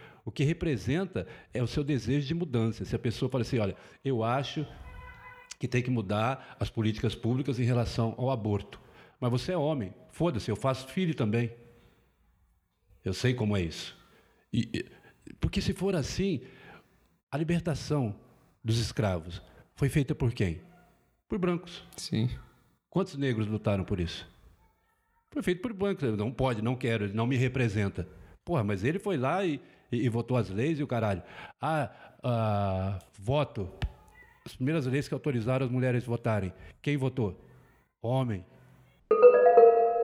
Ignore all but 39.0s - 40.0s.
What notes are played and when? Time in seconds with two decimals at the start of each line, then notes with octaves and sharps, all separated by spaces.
39.11 A4
39.23 B4
39.34 D5
39.46 F5
39.57 A#4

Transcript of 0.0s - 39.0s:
O que representa é o seu desejo de mudança. Se a pessoa fala assim, olha, eu acho que tem que mudar as políticas públicas em relação ao aborto. Mas você é homem. Foda-se, eu faço filho também. Eu sei como é isso. E- e- porque se for assim, a libertação dos escravos foi feita por quem? Por brancos. Sim. Quantos negros lutaram por isso? Foi feito por brancos. Não pode, não quero, ele não me representa. Porra, mas ele foi lá e, e- e votou as leis e o caralho. Ah, ah, voto. As primeiras leis que autorizaram as mulheres votarem. Quem votou? Homem.